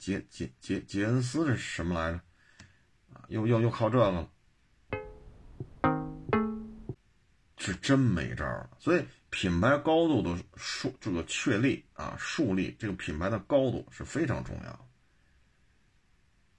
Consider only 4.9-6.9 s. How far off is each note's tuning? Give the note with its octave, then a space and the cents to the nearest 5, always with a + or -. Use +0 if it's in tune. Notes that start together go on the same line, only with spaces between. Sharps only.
G#4 +40 C5 -40
D#3 +0 C4 +0
A3 +0 G#4 +0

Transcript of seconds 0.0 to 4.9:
杰杰杰杰恩斯是什么来着？啊，又又又靠这个了，